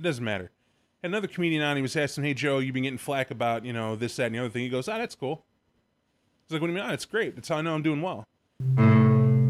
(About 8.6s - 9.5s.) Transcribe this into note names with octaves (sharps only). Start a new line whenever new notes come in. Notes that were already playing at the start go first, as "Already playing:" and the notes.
Already playing: C3
A2